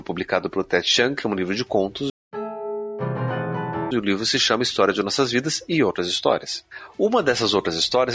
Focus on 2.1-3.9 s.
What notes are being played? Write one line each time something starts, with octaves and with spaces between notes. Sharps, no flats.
A3 G#4 E5
C3 E3 G3 B3 F4
B2 G#3 C4 A#4
A1 D#3 F4 F#5 D#6 A6
F#3 B4 A5
E2 G#3 E4 A6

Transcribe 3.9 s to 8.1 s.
e o livro se chama História de Nossas Vidas e Outras Histórias. Uma dessas outras histórias